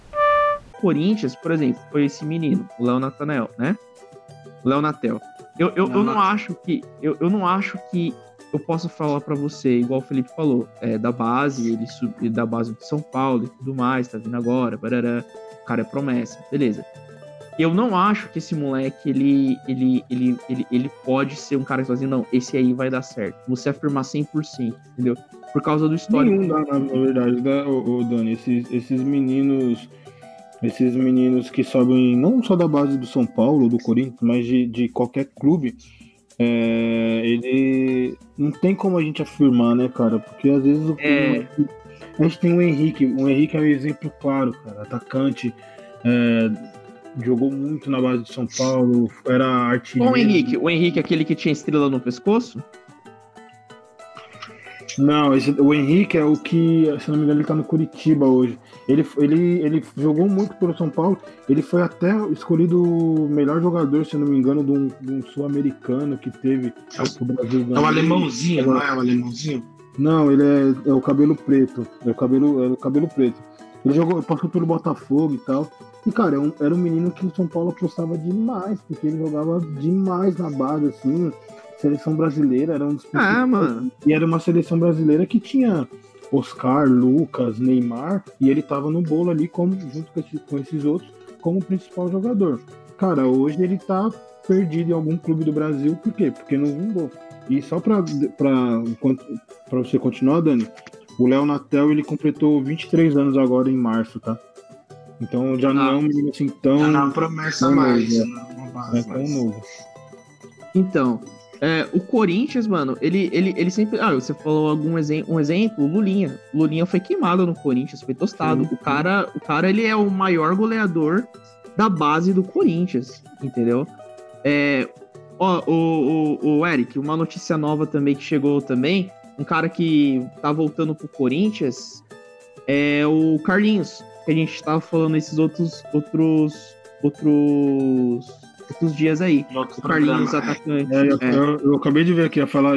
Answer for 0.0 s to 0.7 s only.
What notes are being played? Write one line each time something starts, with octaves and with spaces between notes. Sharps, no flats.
D5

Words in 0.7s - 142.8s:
Corinthians, por exemplo, foi esse menino, o Léo Natanel, né? Léo Natel. Eu, eu, eu não acho que. Eu, eu não acho que eu possa falar para você, igual o Felipe falou, é, da base, ele subiu da base de São Paulo e tudo mais, tá vindo agora, barará, o cara é promessa, beleza. Eu não acho que esse moleque, ele, ele, ele, ele, ele pode ser um cara que fala assim, não, esse aí vai dar certo. Você afirmar 100%, entendeu? Por causa do histórico. Nenhum dá, na verdade, né, ô, ô, Dani, esses, esses meninos, esses meninos que sobem não só da base do São Paulo, do Corinthians, mas de, de qualquer clube, é, ele não tem como a gente afirmar, né, cara? Porque às vezes o é... a gente tem o Henrique, o Henrique é um exemplo claro, cara, atacante, é, jogou muito na base de São Paulo, era artilheiro. O Henrique, o Henrique, aquele que tinha estrela no pescoço? Não, esse, o Henrique é o que, se não me engano, ele tá no Curitiba hoje. Ele, ele, ele jogou muito pelo São Paulo. Ele foi até escolhido o melhor jogador, se não me engano, de um, um sul-americano que teve é o, Brasil. É o alemãozinho, não é o alemãozinho? Não, ele é, é o cabelo preto. É o cabelo, é o cabelo preto. Ele jogou, passou pelo Botafogo e tal. E, cara, é era um menino que o São Paulo apostava demais, porque ele jogava demais na base, assim. Seleção brasileira era um dos Ah, mano. E era uma seleção brasileira que tinha Oscar, Lucas, Neymar, e ele tava no bolo ali como, junto com, esse, com esses outros como principal jogador. Cara, hoje ele tá perdido em algum clube do Brasil, por quê? Porque não vingou. E só pra, pra, pra você continuar, Dani, o Léo Natel ele completou 23 anos agora em março, tá? Então já não, não é um menino assim tão. Já não promessa mais, novo, né? Uma base, é tão novo. Então, é, o Corinthians, mano, ele, ele, ele sempre. Ah, você falou algum exemplo, um exemplo, Lulinha. Lulinha foi queimado no Corinthians, foi tostado. Sim, sim. O cara, o cara, ele é o maior goleador da base do Corinthians, entendeu? É, ó, o, o, o Eric, uma notícia nova também que chegou também, um cara que tá voltando pro Corinthians é o Carlinhos, que a gente tava falando esses outros outros outros outros dias aí. o Carlinhos atacante. É, eu, é. Eu, eu, acabei de ver aqui, ia falar,